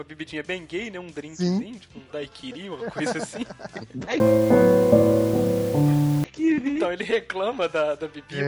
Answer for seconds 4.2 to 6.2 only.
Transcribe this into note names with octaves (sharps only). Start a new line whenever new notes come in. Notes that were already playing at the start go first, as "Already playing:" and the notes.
Already playing: A2 C5
F#3 B3
A2 D5
F#3 B3
D3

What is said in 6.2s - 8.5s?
querido. Então ele reclama da, da bebida